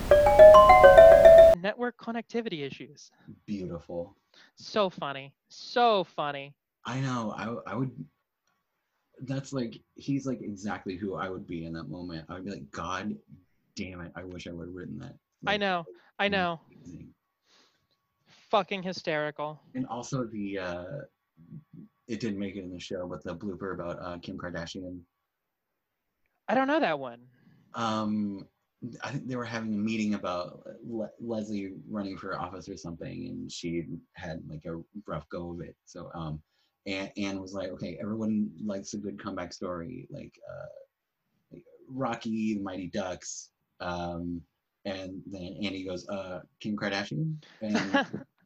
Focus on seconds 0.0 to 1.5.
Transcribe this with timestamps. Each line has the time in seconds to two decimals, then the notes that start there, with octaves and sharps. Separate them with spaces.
0.11 D5
0.26 G#5
0.39 D#5
0.54 C6
0.69 F#5
0.84 C#5
0.98 E5
1.12 D5
1.25 E5
1.38 E5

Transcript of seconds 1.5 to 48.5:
network connectivity issues. Beautiful. So funny. So funny. I know. I I would. That's like he's like exactly who I would be in that moment. I would be like, God damn it! I wish I would have written that. I know. I know. amazing. Fucking hysterical. And also the uh, it didn't make it in the show, but the blooper about uh, Kim Kardashian. I don't know that one. Um, I think they were having a meeting about Le- Leslie running for office or something, and she had like a rough go of it. So um, Ann, Ann was like, okay, everyone likes a good comeback story, like uh, like Rocky, the Mighty Ducks. Um, and then Andy goes, uh, Kim Kardashian, and